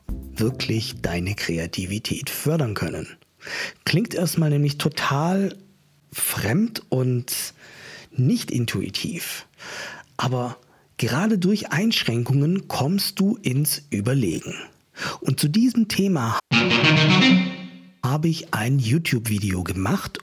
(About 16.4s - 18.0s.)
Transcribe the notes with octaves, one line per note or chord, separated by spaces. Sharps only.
A#2
A#2
D#3
D#3
F#3
C4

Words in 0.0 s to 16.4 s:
wirklich deine Kreativität fördern können. Klingt erstmal nämlich total fremd und nicht intuitiv. Aber gerade durch Einschränkungen kommst du ins Überlegen. Und zu diesem Thema